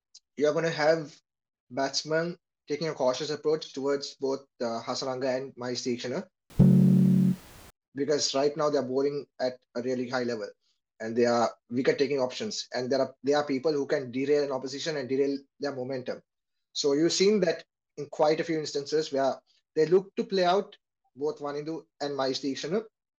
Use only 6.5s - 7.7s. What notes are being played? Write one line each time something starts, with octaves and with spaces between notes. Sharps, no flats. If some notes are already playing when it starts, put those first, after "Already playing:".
C#3 F#3 A3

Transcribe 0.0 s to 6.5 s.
you're going to have batsmen taking a cautious approach towards both uh, Hasaranga and Theekshana